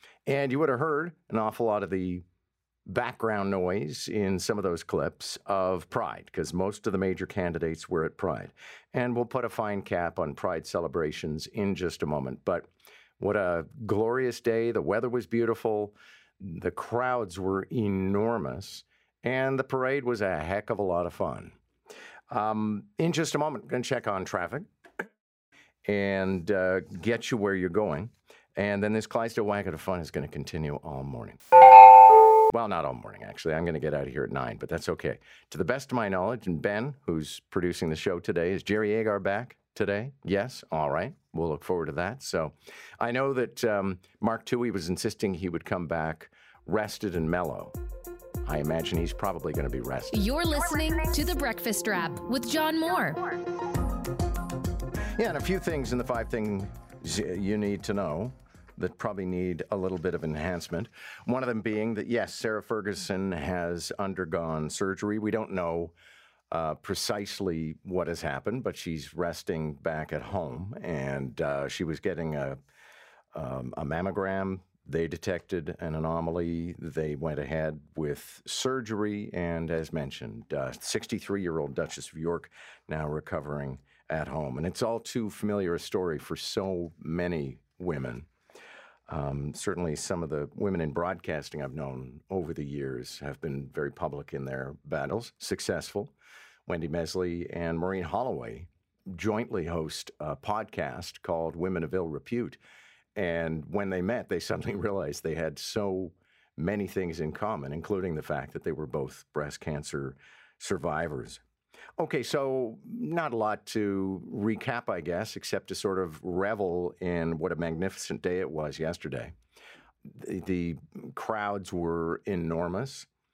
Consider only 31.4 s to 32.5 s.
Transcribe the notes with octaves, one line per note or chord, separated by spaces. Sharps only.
C5 A5
G5
A5
C5
A4